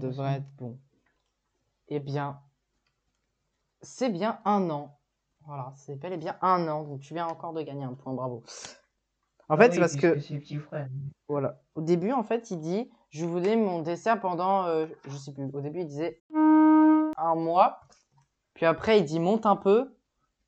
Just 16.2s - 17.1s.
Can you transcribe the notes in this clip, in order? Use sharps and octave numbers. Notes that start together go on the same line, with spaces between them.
D#4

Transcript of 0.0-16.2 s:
Malheureusement. devrait être bon. Eh bien, c'est bien un an. Voilà, c'est bel et bien un an. Donc tu viens encore de gagner un point, bravo. En Ah fait, oui, c'est parce que c'est petit frère. Voilà. Au début, en fait, il dit, je voulais mon dessert pendant, euh, je sais plus. Au début, il disait